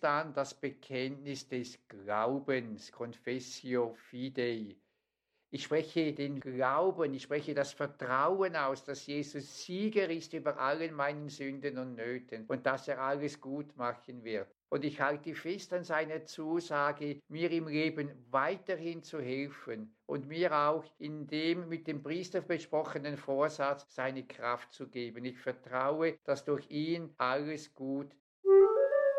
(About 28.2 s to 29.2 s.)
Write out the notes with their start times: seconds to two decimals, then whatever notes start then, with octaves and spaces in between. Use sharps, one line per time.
28.45 G4
28.60 A4
28.76 C#5
28.91 D5
29.01 C#5